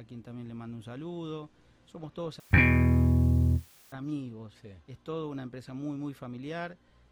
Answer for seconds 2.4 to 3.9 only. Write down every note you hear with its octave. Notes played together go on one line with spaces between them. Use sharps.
E2 B2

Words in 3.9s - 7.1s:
amigos, es todo una empresa muy, muy familiar,